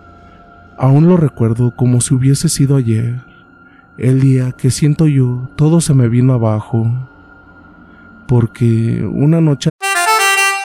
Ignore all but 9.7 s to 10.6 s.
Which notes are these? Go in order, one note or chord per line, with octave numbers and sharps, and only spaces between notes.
G4
F4
A4
G4
G4